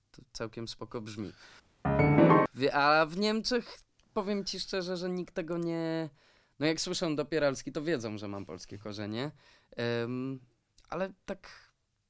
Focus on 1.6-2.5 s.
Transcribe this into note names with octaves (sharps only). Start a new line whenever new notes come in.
C#2
F#1 D3 C#7
E3 F#3 G#3 C4 D4
D#4 G4 G#4 A5 C6 C#6